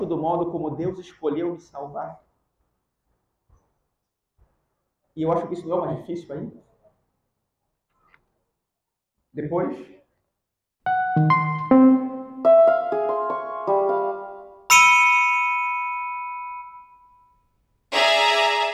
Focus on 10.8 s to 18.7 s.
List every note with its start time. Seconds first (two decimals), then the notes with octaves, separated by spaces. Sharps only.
10.86 F#5
11.16 D#3
11.30 C6
11.71 C4
12.45 E5
12.67 F5
12.92 G#4
13.09 C6
13.30 C#6
13.67 G3
13.89 F5
14.70 B5 E6 C#7 D#7 G7
17.93 G#4 D5 E5 G#5 A#5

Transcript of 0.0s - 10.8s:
do modo como Deus escolheu me salvar. E eu acho que isso não é mais difícil ainda. Depois,